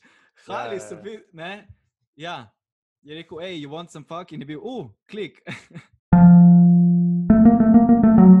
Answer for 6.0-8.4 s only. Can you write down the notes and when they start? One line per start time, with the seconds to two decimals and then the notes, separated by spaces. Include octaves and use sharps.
6.13 F3
7.30 A3
7.45 A#3
7.60 A3
7.74 A#3
7.89 A#3
8.03 A3
8.18 F#3